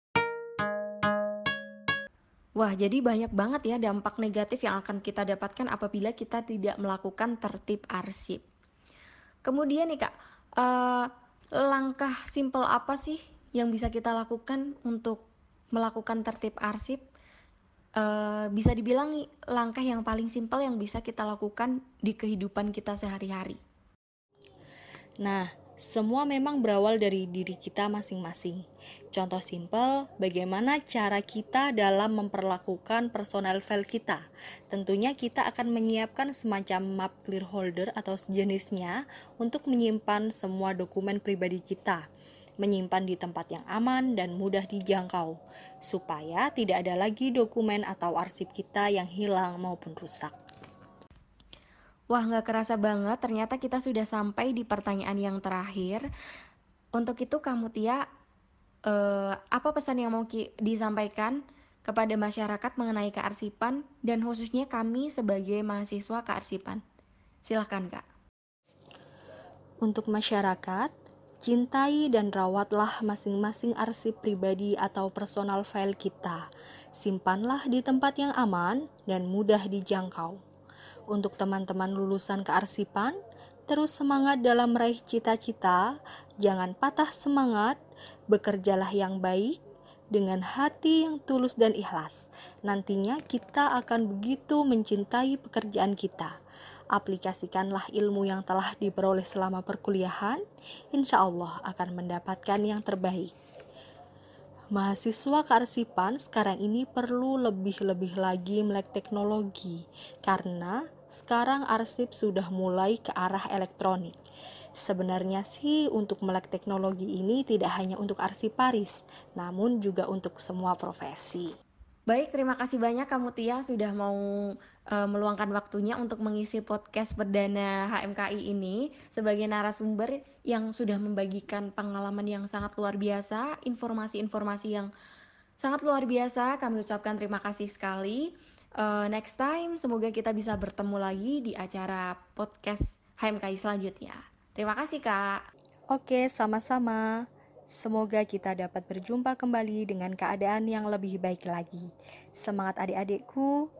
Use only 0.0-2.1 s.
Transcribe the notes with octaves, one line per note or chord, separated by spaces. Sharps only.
A#4
G#3
G#3
C#5
C#5